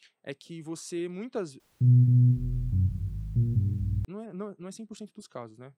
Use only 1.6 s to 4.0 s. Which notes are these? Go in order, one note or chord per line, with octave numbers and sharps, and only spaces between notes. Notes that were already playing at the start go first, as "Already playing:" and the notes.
B2
B2
F1
F#2
G#1
A#2
G2
A#1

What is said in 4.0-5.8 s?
Não é, não, não é 100% dos casos, né?